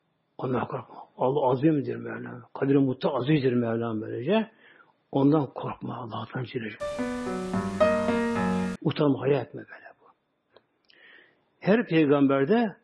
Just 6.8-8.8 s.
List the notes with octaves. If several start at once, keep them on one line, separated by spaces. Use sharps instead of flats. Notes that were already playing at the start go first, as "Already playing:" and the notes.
Already playing: D5
B3
F#3
G2
A#3 D#5
A#3
F#2